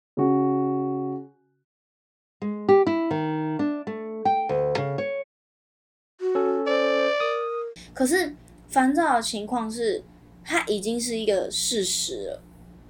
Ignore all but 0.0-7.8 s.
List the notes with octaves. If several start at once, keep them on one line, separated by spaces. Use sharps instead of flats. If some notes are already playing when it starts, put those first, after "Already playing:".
C#3 F#4
G#3
G4
E4
D#3
D4
A3
G5
D2
C#3
C#5
F#4
C#4 A4
C5 D5
A#4 D#6